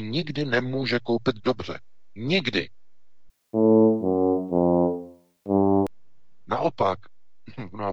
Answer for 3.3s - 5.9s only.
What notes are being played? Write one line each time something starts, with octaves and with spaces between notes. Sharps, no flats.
A2
F#2
F2
G2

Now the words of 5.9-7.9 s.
Naopak, v mnoha